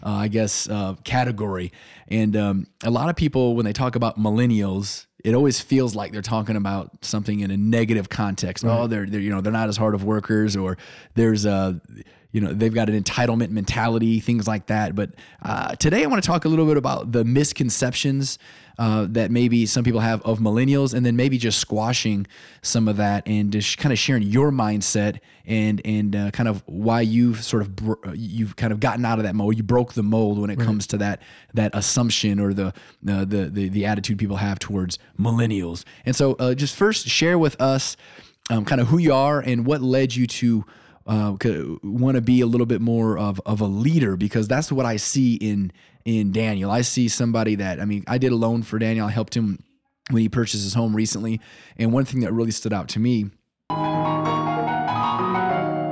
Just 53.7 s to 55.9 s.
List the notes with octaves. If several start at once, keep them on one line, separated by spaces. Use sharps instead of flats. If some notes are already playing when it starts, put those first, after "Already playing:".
Already playing: D#3 G#3 G#5 B5
G#5 B5
D#3
A#5 C#6
A#3 A#5 C#6
F5 G#5
A#3
F#5 A#5
A#2 G#5 B5
D#6
A#5 C#6
F#3 B5 D#6
F#5 A#5
D#3 C#5 F5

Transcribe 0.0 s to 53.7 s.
uh, I guess, uh, category. And um, a lot of people, when they talk about millennials, it always feels like they're talking about something in a negative context. Right. Oh, they're, they're you know they're not as hard of workers, or there's a you know they've got an entitlement mentality, things like that. But uh, today I want to talk a little bit about the misconceptions uh, that maybe some people have of millennials, and then maybe just squashing some of that and just kind of sharing your mindset and and uh, kind of why you've sort of bro- uh, you've kind of gotten out of that mold. You broke the mold when it right. comes to that that assumption or the, the the the attitude people have towards millennials. And so, uh, just first share with us um, kind of who you are and what led you to uh, want to be a little bit more of, of a leader because that's what I see in in Daniel. I see somebody that I mean, I did a loan for Daniel. I helped him when he purchased his home recently, and one thing that really stood out to me